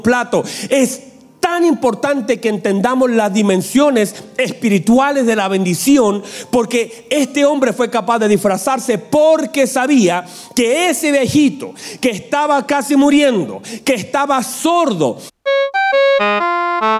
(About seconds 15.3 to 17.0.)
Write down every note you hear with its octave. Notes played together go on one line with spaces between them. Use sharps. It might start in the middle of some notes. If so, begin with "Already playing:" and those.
C#5
G5
C#5
G#3
F4
A3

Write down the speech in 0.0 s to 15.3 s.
plato. Es tan importante que entendamos las dimensiones espirituales de la bendición, porque este hombre fue capaz de disfrazarse porque sabía que ese viejito que estaba casi muriendo, que estaba sordo,